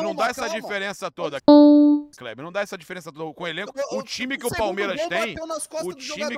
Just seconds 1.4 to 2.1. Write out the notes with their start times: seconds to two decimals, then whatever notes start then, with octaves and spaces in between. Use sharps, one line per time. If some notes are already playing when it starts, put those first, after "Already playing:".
1.48 D4